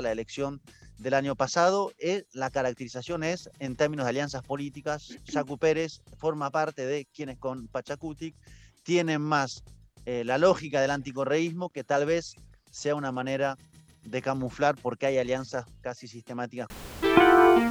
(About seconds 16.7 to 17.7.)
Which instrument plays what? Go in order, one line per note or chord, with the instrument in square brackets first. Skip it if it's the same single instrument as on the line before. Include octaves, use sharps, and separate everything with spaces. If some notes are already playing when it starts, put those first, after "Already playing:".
[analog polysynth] E4 G4 A4
[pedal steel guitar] F4 F#5
[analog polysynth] A#3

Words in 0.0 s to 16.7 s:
la elección del año pasado, eh, la caracterización es, en términos de alianzas políticas, Yacu Pérez forma parte de quienes con Pachacutic tienen más eh, la lógica del anticorreísmo, que tal vez sea una manera de camuflar porque hay alianzas casi sistemáticas